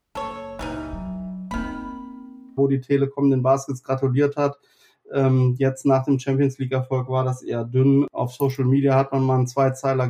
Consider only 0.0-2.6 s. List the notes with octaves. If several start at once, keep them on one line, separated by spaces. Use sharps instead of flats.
F#1 A4 C#5
C#2 A#2 E3 G3 D#4
F#3
D#3 A#3 C4 B5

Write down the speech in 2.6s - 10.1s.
wo die Telekom den Baskets gratuliert hat. Ähm, jetzt nach dem Champions League-Erfolg war das eher dünn. Auf Social Media hat man mal einen Zweizeiler